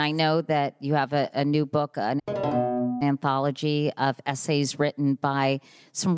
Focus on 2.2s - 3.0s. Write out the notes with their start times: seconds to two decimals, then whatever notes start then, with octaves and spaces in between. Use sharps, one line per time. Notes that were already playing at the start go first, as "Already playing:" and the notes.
2.28 G#3
2.35 G3
2.43 D3
2.51 B2